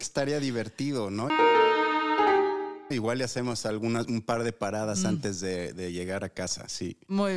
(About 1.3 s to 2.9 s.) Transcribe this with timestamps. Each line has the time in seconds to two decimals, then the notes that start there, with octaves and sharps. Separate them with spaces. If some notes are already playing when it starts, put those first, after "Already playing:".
Already playing: D#4
1.39 A#4
1.55 A4
2.18 G#4
2.27 G4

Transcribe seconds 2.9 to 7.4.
Igual le hacemos algunas, un par de paradas mm. antes de, de, llegar a casa, sí. Muy